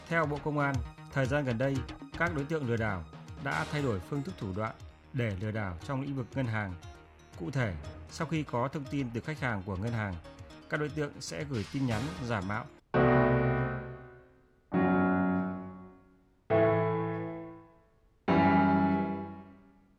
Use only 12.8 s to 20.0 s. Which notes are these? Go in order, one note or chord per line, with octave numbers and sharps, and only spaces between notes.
C2 B2 A3 C4 F#4
G1 F#2 F#3
A2 E3 A3
F#2 E3 G3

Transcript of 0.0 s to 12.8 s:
Theo Bộ Công an, thời gian gần đây, các đối tượng lừa đảo đã thay đổi phương thức thủ đoạn để lừa đảo trong lĩnh vực ngân hàng. Cụ thể, sau khi có thông tin từ khách hàng của ngân hàng, các đối tượng sẽ gửi tin nhắn giả mạo